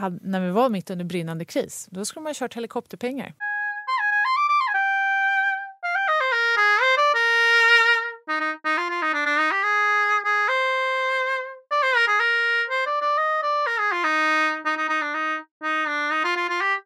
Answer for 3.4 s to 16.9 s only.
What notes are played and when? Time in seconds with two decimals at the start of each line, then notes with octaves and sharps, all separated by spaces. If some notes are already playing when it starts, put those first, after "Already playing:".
Already playing: G#5
3.88 C6
3.99 G#5
4.11 G#5
4.25 C6
4.37 D6
4.49 D6
4.60 C6
4.68 G#5
4.74 G5
5.84 F5
5.95 G5
6.08 D#5
6.21 C5
6.32 A#4
6.57 G#4
6.82 C5
6.97 D5
7.15 A#4
8.29 D#4
8.40 D#4
8.65 D#4
8.78 F4
8.90 F4
9.02 D#4
9.13 D4
9.26 D4
9.39 D#4
9.51 G4
9.63 G#4
10.24 G#4
10.48 C5
11.71 D5
11.83 C5
11.96 A#4
12.08 G#4
12.20 A#4
12.70 C5
12.86 D5
13.01 D5
13.18 D#5
13.43 D5
13.66 A#4
13.79 G#4
13.92 F4
14.04 D#4
14.66 D#4
14.77 D#4
14.89 D#4
15.02 D4
15.14 D#4
15.63 D#4
15.87 D4
16.12 D#4
16.24 F4
16.36 F4
16.49 F4
16.61 G4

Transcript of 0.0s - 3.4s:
när vi var mitt under brinnande kris, då skulle man ha kört helikopterpengar.